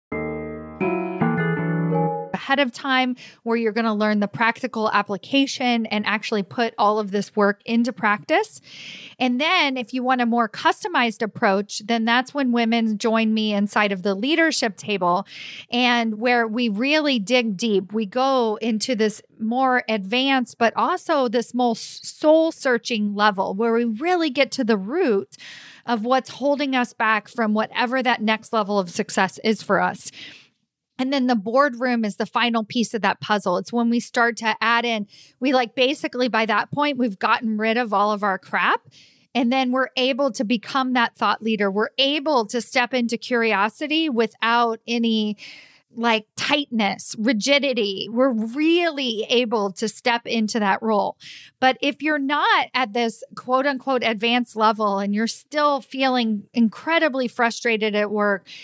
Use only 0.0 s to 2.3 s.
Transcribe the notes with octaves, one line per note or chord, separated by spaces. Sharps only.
D#2 A4 C7
F#3 E4 F4 D7 D#7
E3 F3 A#3 A4 G5 F#6
E3 G#4 F#6 A6 C7
E3 F#3 D4
A#4 C#5 G#5